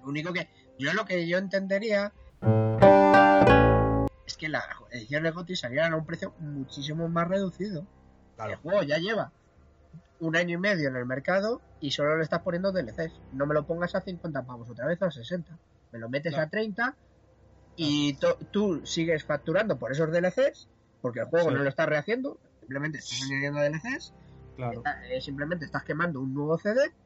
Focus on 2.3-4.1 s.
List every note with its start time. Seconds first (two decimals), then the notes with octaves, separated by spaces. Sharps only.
2.43 A2
2.82 G3 D4
3.14 G4 F5
3.47 A1 C#4 B4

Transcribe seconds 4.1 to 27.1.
es que las ediciones GOTY salieran a un precio muchísimo más reducido. El Claro. juego ya lleva un año y medio en el mercado y solo le estás poniendo DLCs. No me lo pongas a 50 pavos otra vez o a 60. Me lo metes Claro. a 30 y tú sigues facturando por esos DLCs porque el juego Sí. no lo estás rehaciendo. Simplemente estás añadiendo DLCs Claro. eh, simplemente estás quemando un nuevo CD